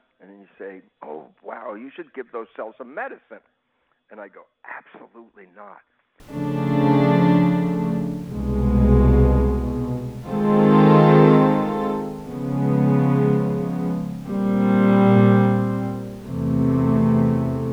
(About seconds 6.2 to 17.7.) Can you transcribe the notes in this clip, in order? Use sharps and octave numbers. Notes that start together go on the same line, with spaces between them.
C#3 F3 A3 D4
C2 B2 G#3
D#3 G#3 C4 F4 A4
C#3 F3 G#3 B3
A#2 G3 C4
E2 C3 E3 A3